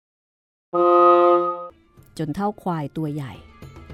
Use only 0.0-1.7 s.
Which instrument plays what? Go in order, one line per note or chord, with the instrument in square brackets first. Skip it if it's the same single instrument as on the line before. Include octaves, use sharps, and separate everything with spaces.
[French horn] F3 [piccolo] D#6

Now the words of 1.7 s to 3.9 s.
จนเท่าควายตัวใหญ่